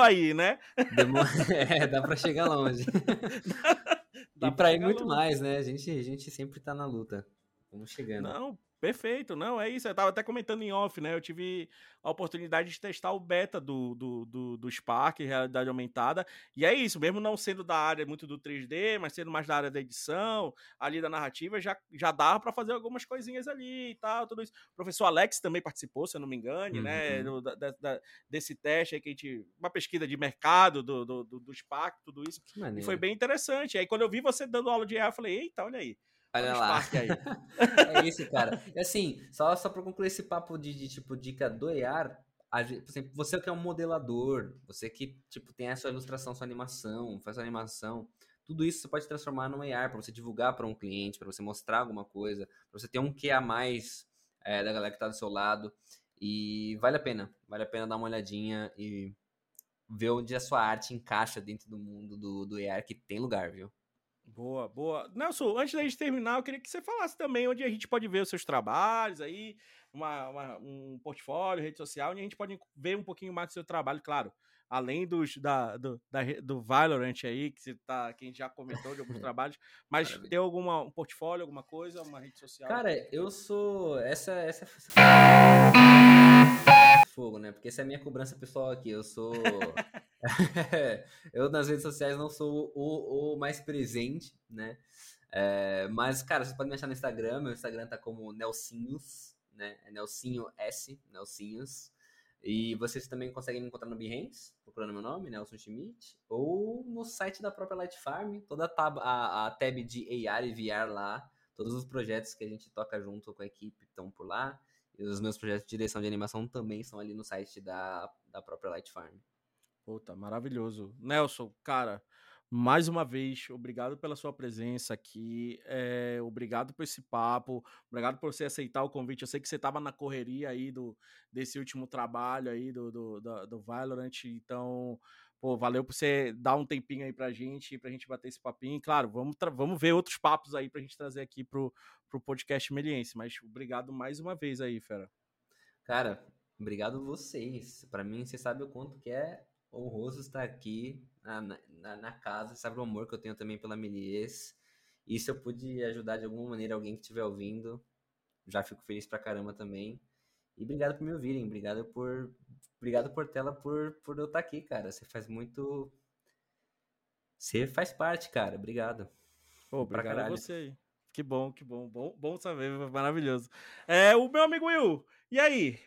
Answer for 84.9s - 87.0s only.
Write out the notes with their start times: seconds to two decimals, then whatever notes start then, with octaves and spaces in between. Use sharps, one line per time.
84.97 C2
85.75 D3 B3
86.67 C#3 G#5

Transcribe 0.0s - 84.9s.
aí, né? Demo- é, dá pra chegar longe. Dá e pra ir muito longe. mais, né? A gente, a gente sempre tá na luta. Vamos chegando. Não, perfeito. Não, é isso. Eu tava até comentando em off, né? Eu tive a oportunidade de testar o beta do, do, do, do Spark, realidade aumentada. E é isso, mesmo não sendo da área muito do 3D, mas sendo mais da área da edição, ali da narrativa, já, já dava para fazer algumas coisinhas ali e tal, tudo isso. O professor Alex também participou, se eu não me engane, né? Uhum. do- da- da- desse teste aí que a gente. Uma pesquisa de mercado do, do, do, do Spark, tudo isso. E foi bem interessante. Aí quando eu vi você dando aula de AR, eu falei, eita, olha aí. Olha lá. Aí. É isso, cara. E assim, só, só pra concluir esse papo de, de, tipo, dica do EAR, por exemplo, você que é um modelador, você que, tipo, tem a sua ilustração, sua animação, faz sua animação, tudo isso você pode transformar num AR para você divulgar para um cliente, para você mostrar alguma coisa, para você ter um que a mais é, da galera que tá do seu lado. E vale a pena, vale a pena dar uma olhadinha e ver onde a sua arte encaixa dentro do mundo do, do AR, que tem lugar, viu? Boa, boa. Nelson, antes da gente terminar, eu queria que você falasse também onde a gente pode ver os seus trabalhos aí, uma, uma- um portfólio, rede social, onde a gente pode ver um pouquinho mais do seu trabalho, claro. Além dos, da, do, da do Valorant aí, que, você tá, que a gente já comentou de alguns trabalhos, mas Maravilha. tem alguma, um portfólio, alguma coisa, uma rede social? Cara, eu sou. Essa, essa, essa